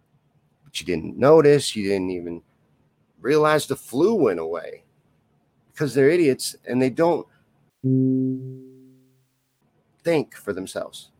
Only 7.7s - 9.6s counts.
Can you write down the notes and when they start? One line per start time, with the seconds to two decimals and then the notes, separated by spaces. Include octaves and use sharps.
7.85 C3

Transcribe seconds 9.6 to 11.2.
think for themselves.